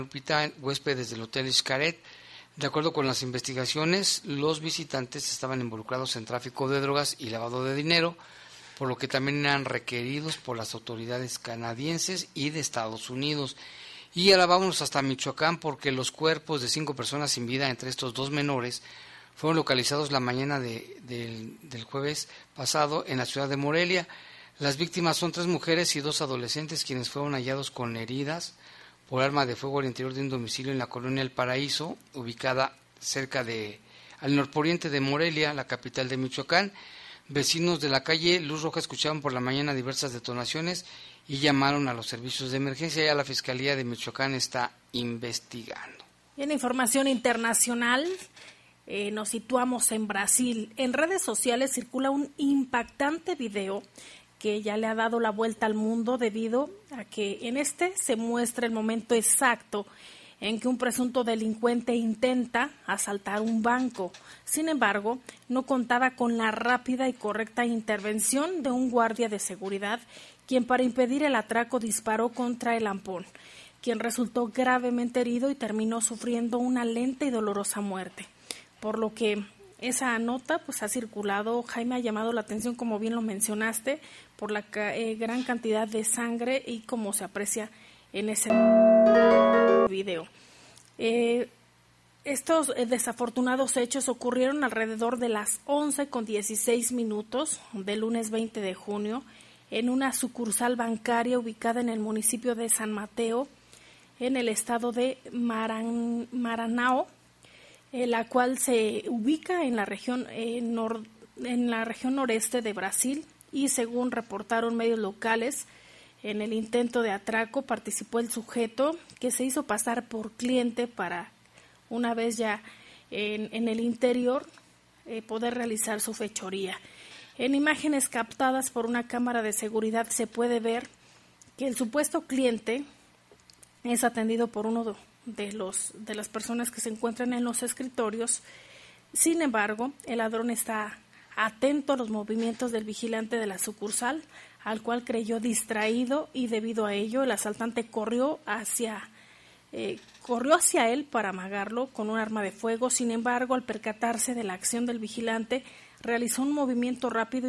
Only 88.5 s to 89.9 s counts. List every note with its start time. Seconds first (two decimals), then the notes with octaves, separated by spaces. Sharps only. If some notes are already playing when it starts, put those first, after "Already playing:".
Already playing: A#2 G3 E5
89.06 G#4
89.14 A#4
89.22 B4
89.31 C#5
89.53 A#4
89.68 G4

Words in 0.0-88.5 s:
Lupita, huéspedes del Hotel Xcaret. De acuerdo con las investigaciones, los visitantes estaban involucrados en tráfico de drogas y lavado de dinero, por lo que también eran requeridos por las autoridades canadienses y de Estados Unidos. Y ahora vámonos hasta Michoacán porque los cuerpos de cinco personas sin vida entre estos dos menores fueron localizados la mañana del jueves pasado en la ciudad de Morelia. Las víctimas son tres mujeres y dos adolescentes quienes fueron hallados con heridas por arma de fuego al interior de un domicilio en la colonia El Paraíso, ubicada cerca de al norporiente de Morelia, la capital de Michoacán. Vecinos de la calle Luz Roja escucharon por la mañana diversas detonaciones y llamaron a los servicios de emergencia. Ya la Fiscalía de Michoacán está investigando. En información internacional, eh, nos situamos en Brasil. En redes sociales circula un impactante video que ya le ha dado la vuelta al mundo debido a que en este se muestra el momento exacto en que un presunto delincuente intenta asaltar un banco. Sin embargo, no contaba con la rápida y correcta intervención de un guardia de seguridad, quien para impedir el atraco disparó contra el ampón. quien resultó gravemente herido y terminó sufriendo una lenta y dolorosa muerte. Por lo que esa nota pues ha circulado, Jaime ha llamado la atención como bien lo mencionaste por la eh, gran cantidad de sangre y como se aprecia en ese